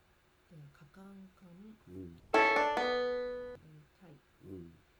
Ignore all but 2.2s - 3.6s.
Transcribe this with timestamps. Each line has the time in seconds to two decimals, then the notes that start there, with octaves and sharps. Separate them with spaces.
2.34 C#4 E4 A4
2.56 D4
2.77 B3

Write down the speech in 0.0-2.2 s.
えー、可感感、うん。